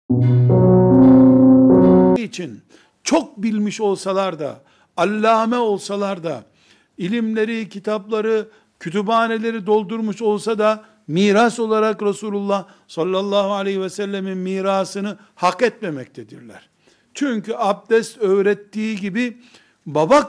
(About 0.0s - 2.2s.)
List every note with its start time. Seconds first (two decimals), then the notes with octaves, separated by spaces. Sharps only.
0.10 B2
0.49 F#3
0.90 C4
1.30 C4
1.70 F#3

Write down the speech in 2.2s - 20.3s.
için çok bilmiş olsalar da, allame olsalar da, ilimleri, kitapları, kütüphaneleri doldurmuş olsa da miras olarak Resulullah sallallahu aleyhi ve sellemin mirasını hak etmemektedirler. Çünkü abdest öğrettiği gibi baba